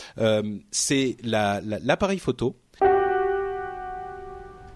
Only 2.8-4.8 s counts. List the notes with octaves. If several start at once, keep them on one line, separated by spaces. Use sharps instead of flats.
F#4 G4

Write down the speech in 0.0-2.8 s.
euh, c'est la- la- l'appareil photo.